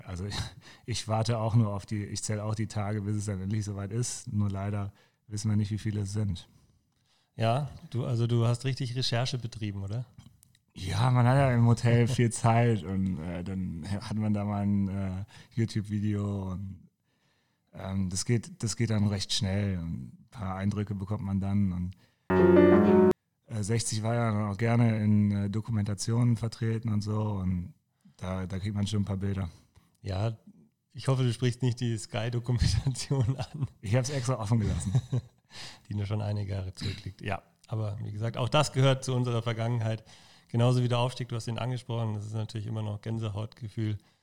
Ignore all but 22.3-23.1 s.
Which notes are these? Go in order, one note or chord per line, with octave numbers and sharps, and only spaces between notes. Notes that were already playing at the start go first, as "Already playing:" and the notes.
Already playing: F#2
F3
D4
G#2
F#3